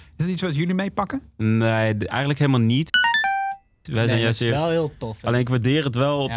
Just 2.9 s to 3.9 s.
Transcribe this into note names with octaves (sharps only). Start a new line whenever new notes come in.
F#6
A#5
A6
G5